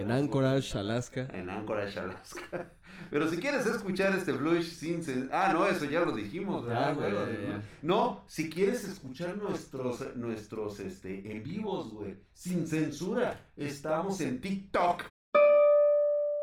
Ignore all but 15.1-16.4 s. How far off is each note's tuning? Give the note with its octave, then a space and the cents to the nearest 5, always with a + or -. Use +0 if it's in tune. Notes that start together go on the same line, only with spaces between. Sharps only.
D5 +0 D#6 +0